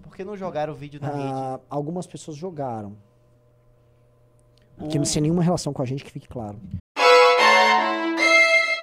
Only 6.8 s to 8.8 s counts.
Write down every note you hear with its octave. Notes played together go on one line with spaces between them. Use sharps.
B4 F5 G#5 C#6 E6
A3 C#5 F#5 A5 A#5 C6
E4
E5 C7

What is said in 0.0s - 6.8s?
Por que não jogar o vídeo na rede? Ah, algumas pessoas jogaram. Que não tem nenhuma relação com a gente, que fique claro.